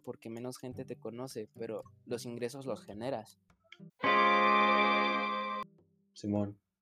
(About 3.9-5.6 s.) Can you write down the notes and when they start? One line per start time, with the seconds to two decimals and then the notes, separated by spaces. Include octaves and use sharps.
4.04 G#3 C#4 F4 C5 C6 D6 B6